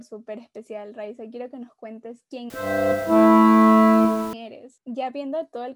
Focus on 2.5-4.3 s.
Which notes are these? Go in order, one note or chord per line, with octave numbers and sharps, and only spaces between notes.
G2 C5 E5
A3 E4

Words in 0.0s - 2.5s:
súper especial, Raiza, quiero que nos cuentes quién